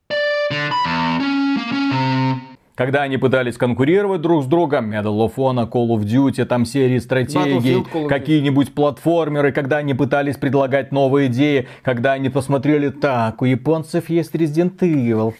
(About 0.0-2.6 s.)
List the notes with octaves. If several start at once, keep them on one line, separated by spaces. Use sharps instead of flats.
D5
D3
B5
E2
C#4
A#3
C#4
C3